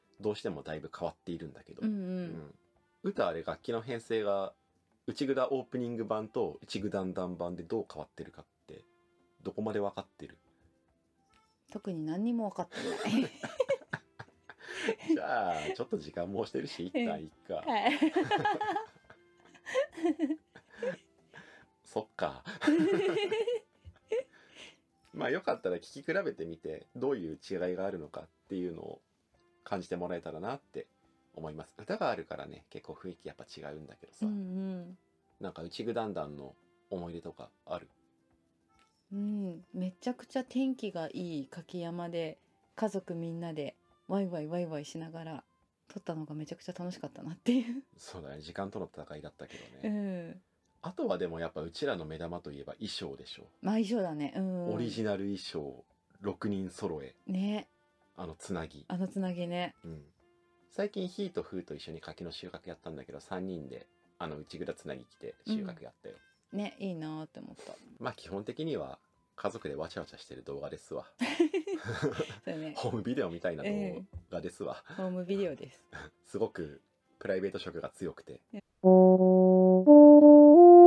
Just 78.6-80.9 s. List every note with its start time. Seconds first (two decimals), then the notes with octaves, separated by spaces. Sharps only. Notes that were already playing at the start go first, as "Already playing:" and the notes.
78.85 F#3
79.19 F#3
79.87 D4
80.22 D4
80.56 F4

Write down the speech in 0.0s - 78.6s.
どうしてもだいぶ変わっているんだけど、うんううん。ん歌あれ楽器の編成が内ぐだオープニング版と内ぐだんだん版でどう変わってるかってどこまで分かってる？特に何にも分かってないじゃあちょっと時間も押してるし一旦いっか。はい。そっか。まあよかったら聴き比べてみてどういう違いがあるのかっていうのを感じてもらえたらなって思います。歌があるからね結構雰囲気やっぱ違うんだけどさ、うんなんか内ぐだんだんの思い出とかある？うんうん。めちゃくちゃ天気がいい柿山で家族みんなでワイワイワイワイしながら撮ったのがめちゃくちゃ楽しかったなっていう、そうだね時間との戦いだったけどうね、ん、あとはでもやっぱうちらの目玉といえば衣装でしょ、まあ衣装だね。うん。オリジナル衣装 6人揃え。ね。あのつなぎ。あのつなぎね。うん、最近ヒーとフーと一緒に柿の収穫やったんだけど3人で あの内蔵つなぎ来て収穫やったよ、ねいいなーって思った。まあ基本的には家族でわちゃわちゃしてる動画ですわ。そうね。ホームビデオみたいな動画ですわ、ホームビデオです。すごくプライベート色が強くて、うん。